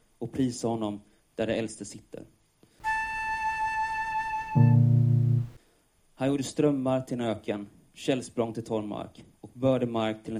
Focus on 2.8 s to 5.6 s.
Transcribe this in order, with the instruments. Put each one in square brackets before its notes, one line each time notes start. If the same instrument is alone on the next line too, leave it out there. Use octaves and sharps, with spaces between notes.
[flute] A5
[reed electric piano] A#2 D3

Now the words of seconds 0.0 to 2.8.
och prisa honom där de äldste sitter.